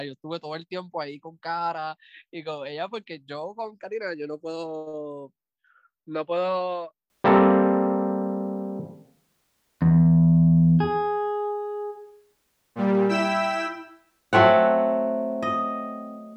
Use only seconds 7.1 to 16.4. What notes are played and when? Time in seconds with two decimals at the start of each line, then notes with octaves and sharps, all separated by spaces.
7.24 G3 A#3 C4 A4
9.82 E2
10.80 G#4
12.76 A#2 G3
13.09 E4 G5 E6 B6 E7
14.33 F#3 A3 C4 F#5
15.42 D#5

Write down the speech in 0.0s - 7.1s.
Yo estuve todo el tiempo ahí con cara y con ella, porque yo con Karina, yo no puedo, no puedo,